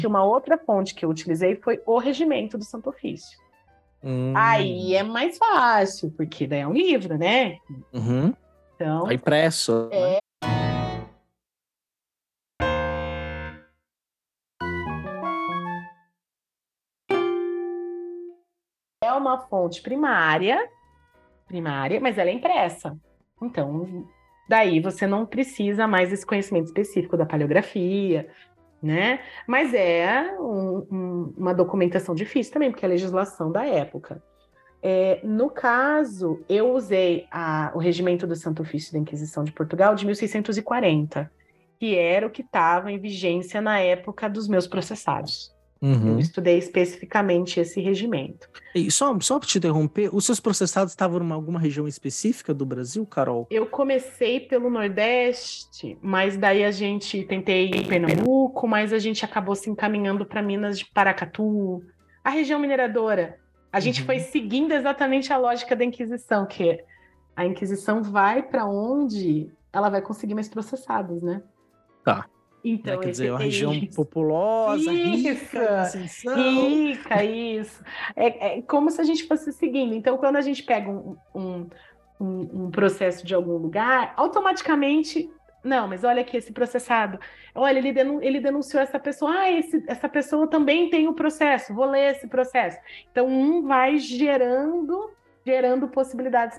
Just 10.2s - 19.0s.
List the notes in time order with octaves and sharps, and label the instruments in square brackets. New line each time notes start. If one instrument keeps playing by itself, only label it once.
[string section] A#1 A2 E3 [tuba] D#3 [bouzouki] B3 D#4 [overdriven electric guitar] F#4
[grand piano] D#2 C5
[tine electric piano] F2 F4 F#6 [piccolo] B5
[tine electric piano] D#2 C#6 [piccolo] G#5
[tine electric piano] F#3 D5
[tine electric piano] E4 F5 [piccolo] C#6
[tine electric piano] F3 G#6
[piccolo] A5
[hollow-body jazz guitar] F4 G4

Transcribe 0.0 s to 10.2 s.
que uma outra fonte que eu utilizei foi o regimento do Santo Ofício. Hum. Aí é mais fácil, porque daí é um livro, né? Uhum. Então, é impresso. Né?